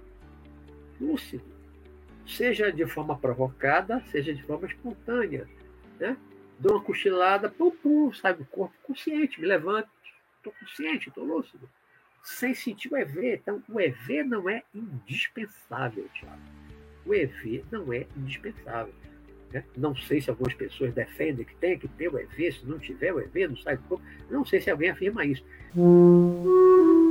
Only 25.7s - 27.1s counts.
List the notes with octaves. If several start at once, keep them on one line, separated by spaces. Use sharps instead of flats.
F3
F#4
E4